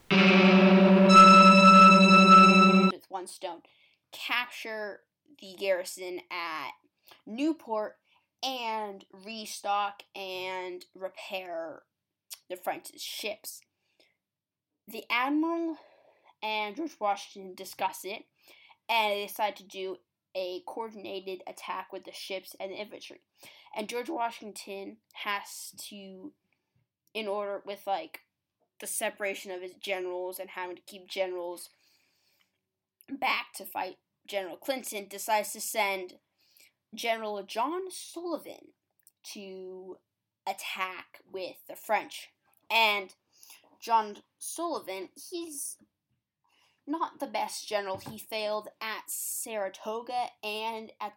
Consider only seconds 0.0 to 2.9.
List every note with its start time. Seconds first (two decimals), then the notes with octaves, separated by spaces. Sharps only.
0.12 F#3 G3
1.09 E6